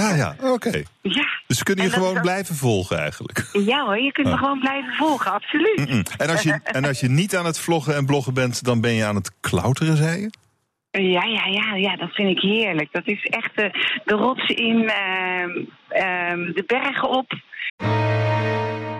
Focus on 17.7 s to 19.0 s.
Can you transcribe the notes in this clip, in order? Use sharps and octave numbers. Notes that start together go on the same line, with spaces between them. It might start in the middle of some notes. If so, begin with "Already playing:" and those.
A2 A#3 D#4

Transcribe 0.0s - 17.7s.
Ja, ja, oké. Okay. Ja. Dus kun je gewoon blijven volgen eigenlijk? Ja hoor, je kunt me gewoon blijven volgen, absoluut. Mm -mm. En, als je, en als je niet aan het vloggen en bloggen bent, dan ben je aan het klauteren, zei je? Ja, ja, ja, ja, dat vind ik heerlijk. Dat is echt de, de rots in, uh, uh, de bergen op.